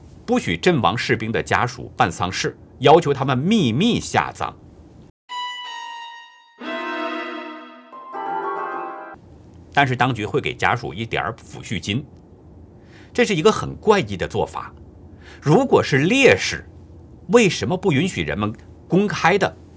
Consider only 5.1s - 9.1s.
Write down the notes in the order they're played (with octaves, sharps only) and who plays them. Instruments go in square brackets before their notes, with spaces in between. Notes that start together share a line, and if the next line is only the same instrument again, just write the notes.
[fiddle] B5
A#5
[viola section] B3 D#4 F4 E5
[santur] C6
E4 G4 A4 B5
F3 C#4
G5 C#6
G#3 F4 C5 G5
C#4 E4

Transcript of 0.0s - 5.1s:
不许阵亡士兵的家属办丧事，要求他们秘密下葬，